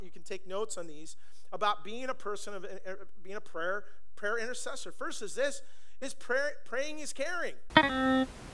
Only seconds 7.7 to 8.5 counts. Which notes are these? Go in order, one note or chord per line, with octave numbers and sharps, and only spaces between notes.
D#4
C#4
C4